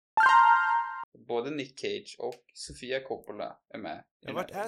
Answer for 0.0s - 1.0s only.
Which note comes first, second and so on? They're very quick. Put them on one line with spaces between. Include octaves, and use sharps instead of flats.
A5 F6 G6 C6 A#5